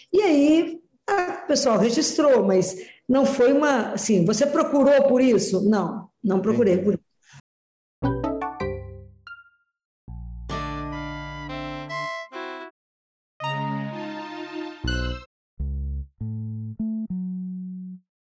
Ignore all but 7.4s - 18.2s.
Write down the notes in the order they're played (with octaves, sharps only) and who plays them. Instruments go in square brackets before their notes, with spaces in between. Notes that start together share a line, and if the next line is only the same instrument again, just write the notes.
[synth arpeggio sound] A#1 B2 C#4 G4 B4 G6
C#4 D#4 A4 D#5 E5
F#5 A5 C#6 D6
C#2 G2 G4 C5 B6 D7
F6
[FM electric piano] A#1
[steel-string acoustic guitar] D3 D4 D#5 [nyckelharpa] A3 D5
[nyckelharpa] F5 [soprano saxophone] B5
[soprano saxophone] C4 [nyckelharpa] E5
[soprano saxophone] E5 [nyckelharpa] C6
[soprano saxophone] C4 [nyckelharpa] E4 F#4
[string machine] C#3 G#3 [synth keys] D#5 A#5
[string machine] D#4 F4 A5
[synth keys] B1 F#6 [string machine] C5 E6
[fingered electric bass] C#2
A2
A3
F#3